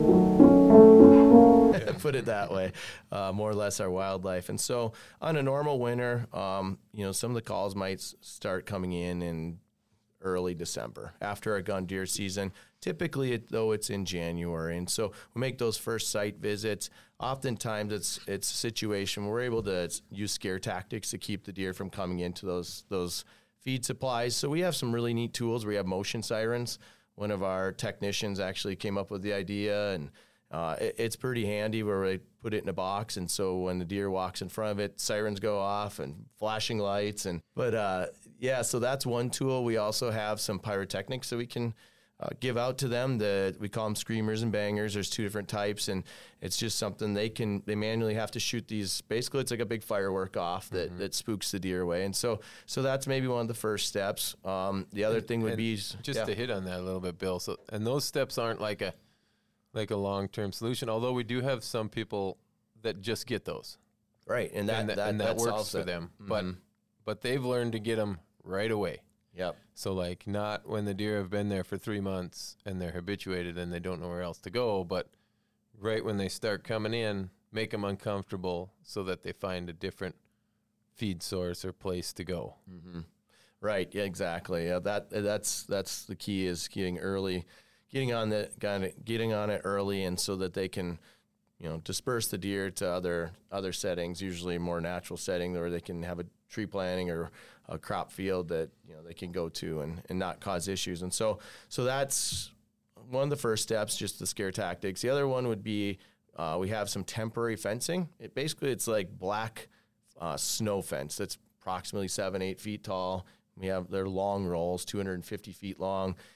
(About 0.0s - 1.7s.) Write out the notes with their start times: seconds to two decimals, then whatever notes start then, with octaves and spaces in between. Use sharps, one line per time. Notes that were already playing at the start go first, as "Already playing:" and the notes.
Already playing: D#3 A3
0.08 F#3
0.40 C#4
0.70 A3
1.00 C#4
1.30 A#3